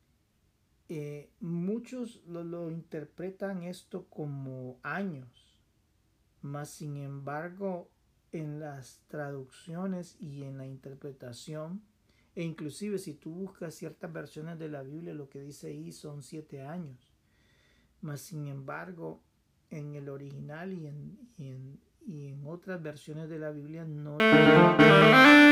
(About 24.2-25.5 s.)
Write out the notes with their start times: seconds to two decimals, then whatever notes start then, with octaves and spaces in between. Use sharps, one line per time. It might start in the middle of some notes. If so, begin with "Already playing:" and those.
Already playing: A3
24.32 D#3
24.46 D#3
24.56 F3
24.79 D#3 A3
24.90 G3
25.02 A3
25.13 C4
25.25 D4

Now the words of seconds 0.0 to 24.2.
eh, muchos lo, lo, interpretan esto como años, mas sin embargo en las traducciones y en la interpretación e inclusive si tú buscas ciertas versiones de la Biblia, lo que dice ahí son siete años. Mas sin embargo, en el original y en, y en, y en otras versiones de la Biblia no